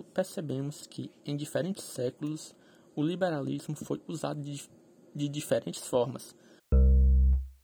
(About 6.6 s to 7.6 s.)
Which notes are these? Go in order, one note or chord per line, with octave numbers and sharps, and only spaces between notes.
C2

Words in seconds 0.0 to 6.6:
percebemos que, em diferentes séculos, o liberalismo foi usado de, de diferentes formas.